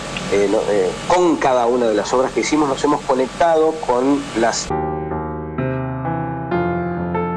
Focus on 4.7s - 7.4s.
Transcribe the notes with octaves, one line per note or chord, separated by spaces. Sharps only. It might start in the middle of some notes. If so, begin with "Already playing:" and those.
Already playing: D#2 F#3 G4
D#2
C3
E3
F2 F4
F2
A4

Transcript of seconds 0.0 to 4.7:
eh, eh, con cada una de las obras que hicimos nos hemos conectado con las